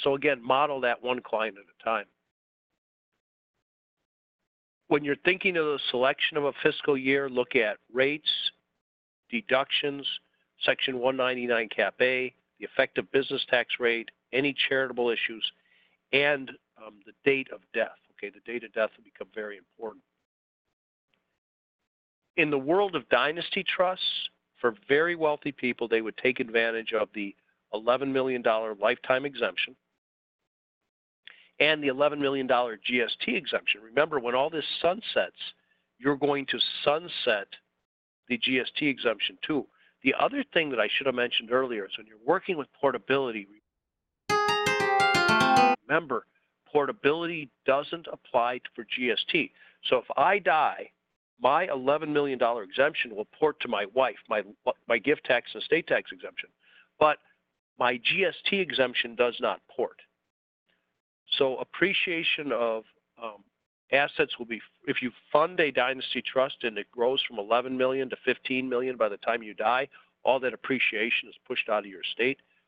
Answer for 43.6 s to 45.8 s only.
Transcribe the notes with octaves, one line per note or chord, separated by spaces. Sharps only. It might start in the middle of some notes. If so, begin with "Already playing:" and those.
G#4
A#5
C5
G4
F5
F4
A3
C4
B3